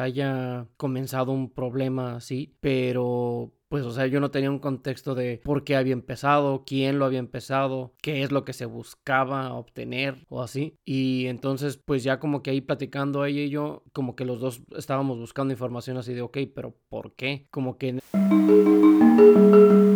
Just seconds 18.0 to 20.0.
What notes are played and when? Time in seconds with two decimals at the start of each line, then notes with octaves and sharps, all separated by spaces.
18.14 G3
18.31 D#4
18.49 G#4
18.66 D#4
18.83 D#4
19.01 A#3
19.18 G#4
19.36 G3
19.53 G#4
19.70 G3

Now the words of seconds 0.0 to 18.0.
haya comenzado un problema así, pero pues, o sea, yo no tenía un contexto de por qué había empezado, quién lo había empezado, qué es lo que se buscaba obtener o así. Y entonces, pues ya como que ahí platicando ella y yo, como que los dos estábamos buscando información así de, ok, pero ¿por qué? Como que en